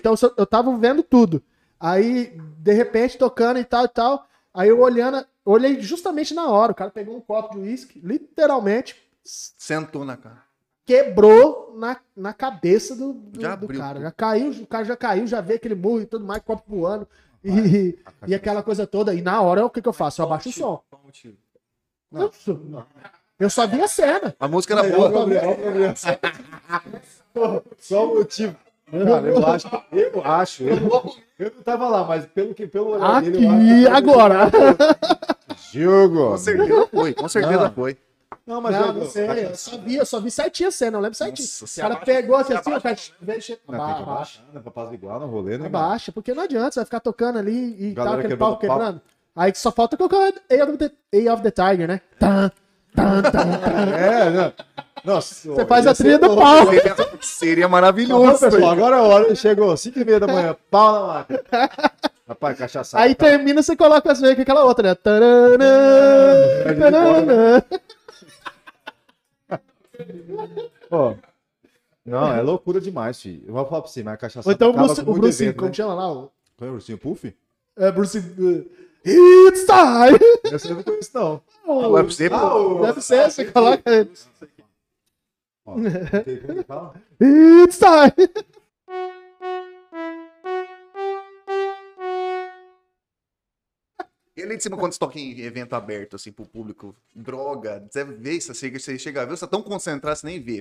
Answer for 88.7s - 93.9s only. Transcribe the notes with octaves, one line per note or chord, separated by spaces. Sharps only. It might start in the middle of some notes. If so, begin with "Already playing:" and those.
F#4
F#4
E4
F#4
G4
G4
F#4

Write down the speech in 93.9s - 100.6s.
E ali de cima, quando você toca em evento aberto, assim, pro público, droga, você vê isso, você chega, você chega a ver, você tá tão concentrado, você nem vê.